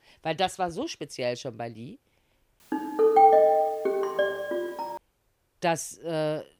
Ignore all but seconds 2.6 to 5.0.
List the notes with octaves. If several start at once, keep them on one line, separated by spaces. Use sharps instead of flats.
D#4
A4
G5
D#5
G4
C6
D5
F4
A#5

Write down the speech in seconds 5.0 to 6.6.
dass äh,